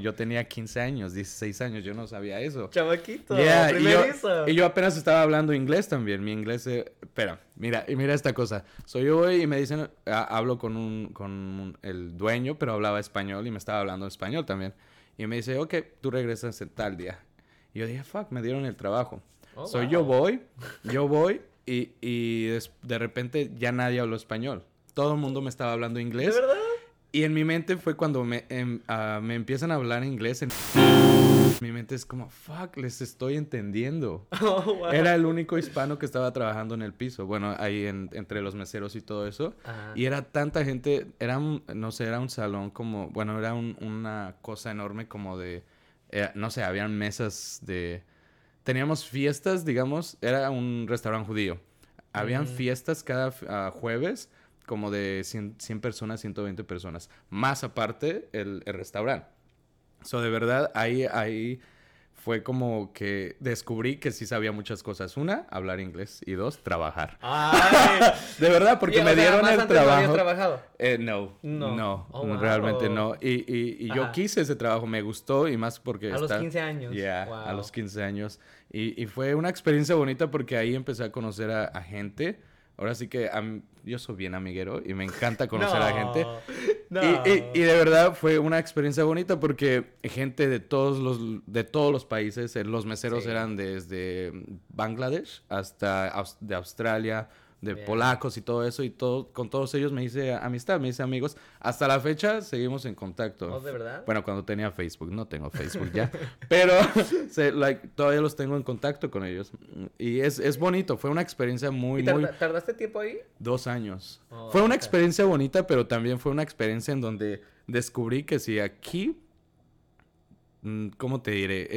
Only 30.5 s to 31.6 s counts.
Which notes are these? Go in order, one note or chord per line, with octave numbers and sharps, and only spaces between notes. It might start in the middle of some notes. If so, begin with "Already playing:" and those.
C#2 A2 C#4 F4 G4 C5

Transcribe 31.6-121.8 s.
mi mente es como, fuck, les estoy entendiendo. Oh, wow. Era el único hispano que estaba trabajando en el piso, bueno, ahí en- entre los meseros y todo eso. Ajá. Y era tanta gente, era un, no sé, era un salón como, bueno, era un- una cosa enorme como de, eh, no sé, habían mesas de, teníamos fiestas, digamos, era un restaurante judío. Habían Mm. fiestas cada ah, jueves como de 100, 100 personas, 120 personas, más aparte el, el restaurante. So, de verdad, ahí, ahí fue como que descubrí que sí sabía muchas cosas. Una, hablar inglés. Y dos, trabajar. Ay. De verdad, porque Y, me dieron el antes no trabajo. trabajado. Eh, no, No. no, Oh, wow. realmente no. Y, y- y yo quise ese trabajo, me gustó y más porque... A los 15 años. Yeah, Wow. a los 15 años. Y, y fue una experiencia bonita porque ahí empecé a conocer a, a gente. Ahora sí que yo soy bien amiguero y me encanta conocer a gente. No. Y, y- y de verdad fue una experiencia bonita porque gente de todos los, de todos los países, eh, los meseros Sí. eran desde Bangladesh hasta de Australia, de Bien. polacos y todo eso, y todo, con todos ellos me hice amistad, me hice amigos. Hasta la fecha seguimos en contacto. ¿Oh, de verdad? Bueno, cuando tenía Facebook, no tengo Facebook ya, pero se- like, todavía los tengo en contacto con ellos. Y es, es bonito, fue una experiencia muy, ¿Y tarda- muy... tardaste tiempo ahí? Dos años. Oh, fue una experiencia bonita, pero también fue una experiencia en donde descubrí que si aquí, mm, ¿cómo te diré?